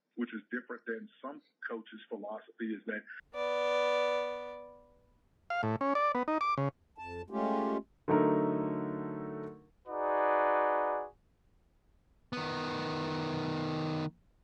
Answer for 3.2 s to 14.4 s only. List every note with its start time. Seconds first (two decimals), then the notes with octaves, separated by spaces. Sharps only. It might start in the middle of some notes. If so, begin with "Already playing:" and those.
3.35 B3 D5
5.50 F5
5.63 A2
5.81 C#4
5.95 D5
6.15 B3
6.28 D#4
6.41 D6
6.58 C#3
6.98 F2 A5
7.30 G#3 A3 C#4 F4 G4
8.08 D3 F#3 A3 D#4 A#4
9.88 D#4 F#4 G#4 B4 D5
12.33 D#3 B3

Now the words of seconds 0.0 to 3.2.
which is different than some coaches' philosophy is that